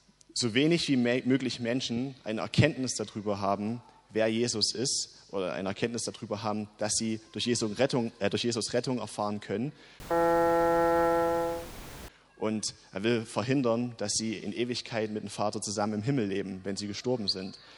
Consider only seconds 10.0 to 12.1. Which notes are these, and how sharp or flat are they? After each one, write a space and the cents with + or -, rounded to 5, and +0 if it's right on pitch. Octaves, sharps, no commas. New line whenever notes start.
E3 +35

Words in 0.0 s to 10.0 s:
so wenig wie möglich Menschen eine Erkenntnis darüber haben, wer Jesus ist oder eine Erkenntnis darüber haben, dass sie durch Jesus Rettung, äh, durch Jesus Rettung erfahren können.